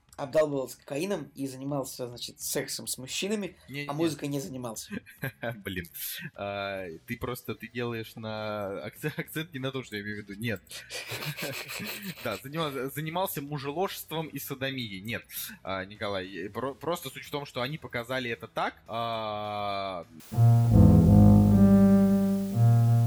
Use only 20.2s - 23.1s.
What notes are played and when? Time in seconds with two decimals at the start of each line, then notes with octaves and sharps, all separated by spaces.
20.33 A#2
20.71 G#1 E2
21.04 G#1
21.49 G3
22.54 A#2